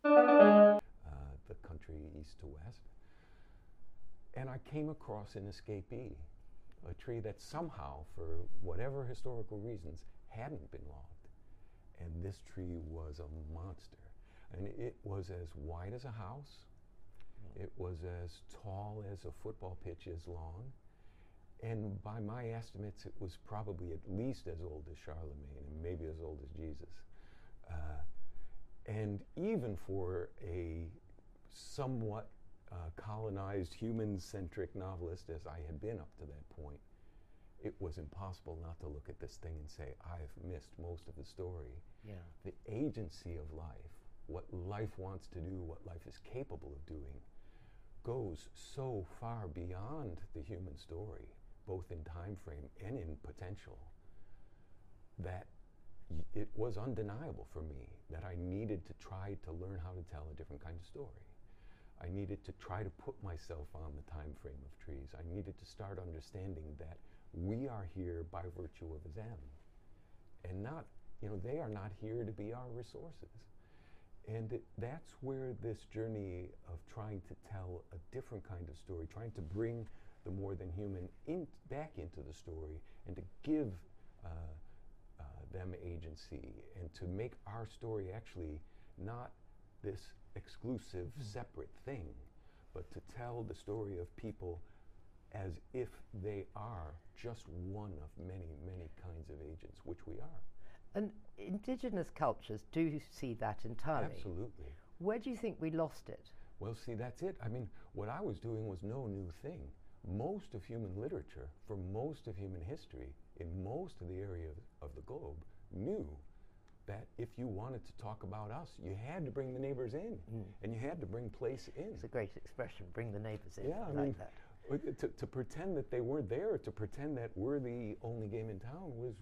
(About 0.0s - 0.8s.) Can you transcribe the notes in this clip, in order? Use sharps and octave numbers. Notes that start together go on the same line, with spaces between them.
D4
B3
D4
G#3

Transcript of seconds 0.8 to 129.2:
uh, the country east to west. And I came across an escapee, a tree that somehow, for whatever historical reasons, hadn't been logged and this tree was a monster. And it was as wide as a house. Mm. It was as tall as a football pitch is long. And by my estimates, it was probably at least as old as Charlemagne and maybe as old as Jesus. Uh, and even for a somewhat uh, colonized, human centric novelist as I had been up to that point, it was impossible not to look at this thing and say, I've missed most of the story. Yeah. The agency of life, what life wants to do, what life is capable of doing, goes so far beyond the human story, both in time frame and in potential, that y- it was undeniable for me that I needed to try to learn how to tell a different kind of story. I needed to try to put myself on the time frame of trees. I needed to start understanding that we are here by virtue of them and not you know, they are not here to be our resources. And it, that's where this journey of trying to tell a different kind of story, trying to bring the more than human in, back into the story and to give uh, uh, them agency and to make our story actually not this exclusive, mm. separate thing, but to tell the story of people as if they are just one of many, many kinds of agents, which we are. And indigenous cultures do see that entirely. Absolutely. Where do you think we lost it? Well, see, that's it. I mean, what I was doing was no new thing. Most of human literature, for most of human history, in most of the area of, the globe, knew that if you wanted to talk about us, you had to bring the neighbors in, Mm. and you had to bring place in. It's a great expression. Bring the neighbours in. Yeah, I like mean, that. To, to pretend that they weren't there, to pretend that we're the only game in town was